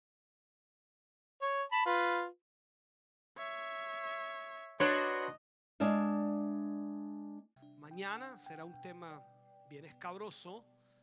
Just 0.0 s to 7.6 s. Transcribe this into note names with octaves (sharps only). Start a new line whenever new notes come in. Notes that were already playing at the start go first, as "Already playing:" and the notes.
C#5
A5 B5
F4 B4
C#5 E5
D4 F#4 B4 C#5 D#5 C6 F#6
G#3 D4 D5 E5 F5